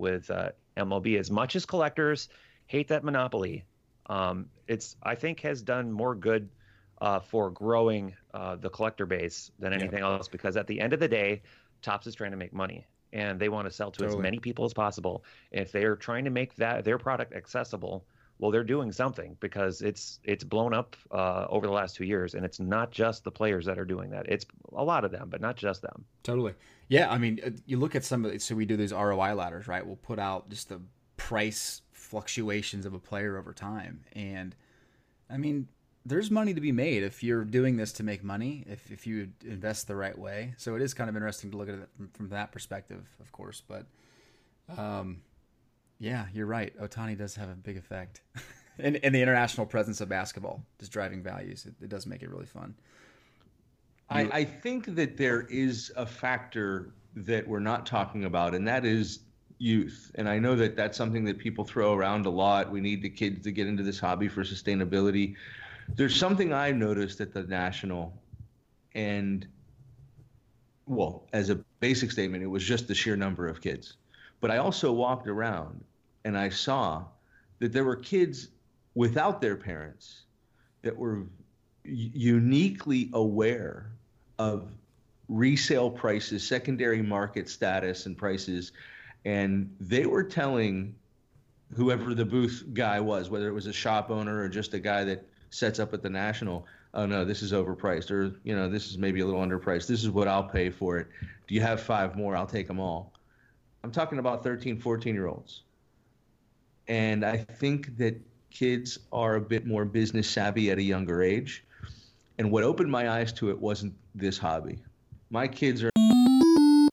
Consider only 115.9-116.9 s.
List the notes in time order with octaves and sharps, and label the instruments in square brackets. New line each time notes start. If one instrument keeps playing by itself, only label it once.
[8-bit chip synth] A3
B3
C4
E4
D4